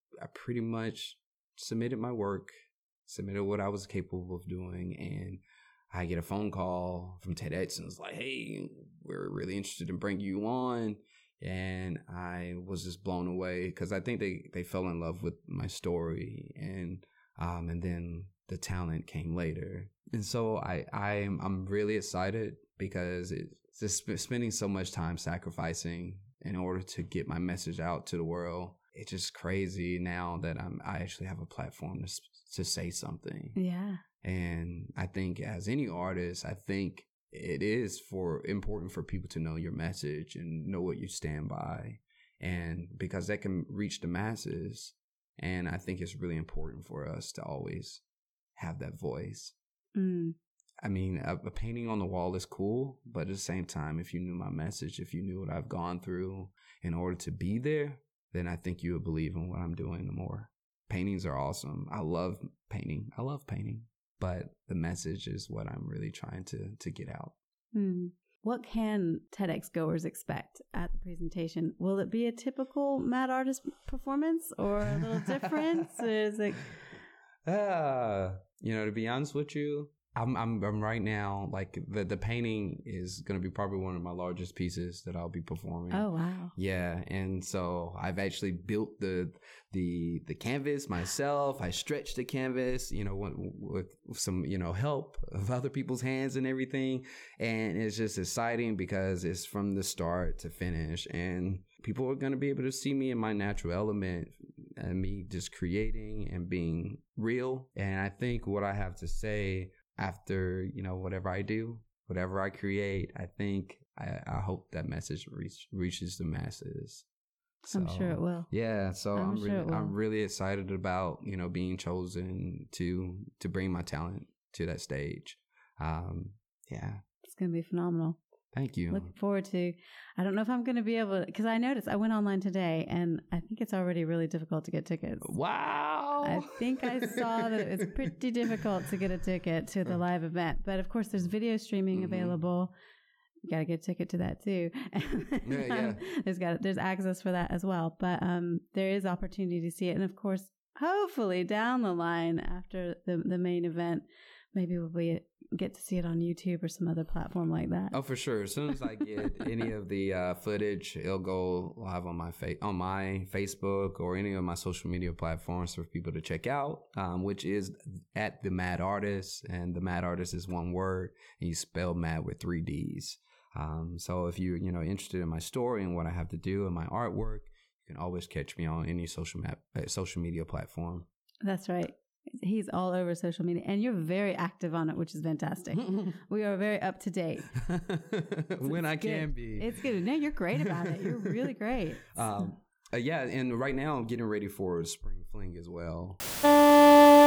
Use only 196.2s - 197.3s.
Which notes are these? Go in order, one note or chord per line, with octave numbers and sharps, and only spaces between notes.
D4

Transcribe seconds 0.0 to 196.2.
I pretty much submitted my work, submitted what I was capable of doing and I get a phone call from Ted and it's like, hey, we're really interested in bringing you on. And I was just blown away because I think they, they fell in love with my story and um and then the talent came later. And so I I'm I'm really excited because it's just spending so much time sacrificing in order to get my message out to the world. It's just crazy now that I'm I actually have a platform to to say something. Yeah. And I think as any artist, I think it is for important for people to know your message and know what you stand by. And because that can reach the masses. And I think it's really important for us to always have that voice. Mm. I mean, a, a painting on the wall is cool, but at the same time, if you knew my message, if you knew what I've gone through in order to be there, then I think you would believe in what I'm doing more. Paintings are awesome. I love painting. I love painting, but the message is what I'm really trying to to get out. Hmm. What can TEDx goers expect at the presentation? Will it be a typical Mad Artist performance or a little different? Is it? Uh, you know, to be honest with you, I'm I'm I'm right now like the the painting is going to be probably one of my largest pieces that I'll be performing. Oh wow! Yeah, and so I've actually built the the the canvas myself. I stretched the canvas, you know, with, with some you know help of other people's hands and everything, and it's just exciting because it's from the start to finish, and people are going to be able to see me in my natural element, and me just creating and being real. And I think what I have to say after you know whatever I do, whatever I create, I think I, I hope that message reach, reaches the masses. I'm So, sure it will. Yeah, so I'm I'm, sure really. I'm really excited about you know being chosen to to bring my talent to that stage. Um, yeah, It's going to be phenomenal. Thank you. Looking forward to. I don't know if I'm going to be able because I noticed I went online today and I think it's already really difficult to get tickets. wow. I think I saw that it was pretty difficult to get a ticket to the live event, but of course, there's video streaming Mhm. available. You got to get a ticket to that too. Yeah, yeah. there's got there's access for that as well, but um, there is opportunity to see it, and of course, hopefully down the line after the the main event, maybe we'll be get to see it on YouTube or some other platform like that. Oh, for sure. As soon as I get any of the uh, footage, it'll go live on my fa- on my Facebook or any of my social media platforms for people to check out. Um, which is at the Mad Artist, and the Mad Artist is one word, and you spell Mad with three D's. Um, so if you're you know interested in my story and what I have to do and my artwork, you can always catch me on any social map uh, social media platform. That's right. He's all over social media, and you're very active on it, which is fantastic. we are very up to date. when I good. can be. It's good. No, you're great about it. You're really great. Um, uh, yeah, and right now I'm getting ready for Spring Fling as well.